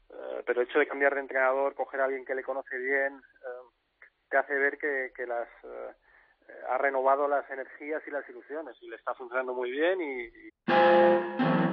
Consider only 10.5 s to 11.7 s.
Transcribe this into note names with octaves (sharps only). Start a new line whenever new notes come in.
G#3 F4 C5 G#5
E3 F#3 C4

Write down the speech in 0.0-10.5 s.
pero el hecho de cambiar de entrenador, coger a alguien que le conoce bien, te hace ver que, que las ha renovado las energías y las ilusiones y le está funcionando muy bien y,